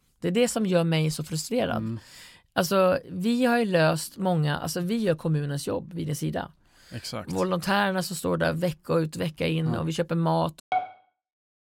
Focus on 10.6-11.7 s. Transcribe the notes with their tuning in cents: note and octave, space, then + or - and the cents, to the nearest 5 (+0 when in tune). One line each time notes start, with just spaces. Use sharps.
F#5 +0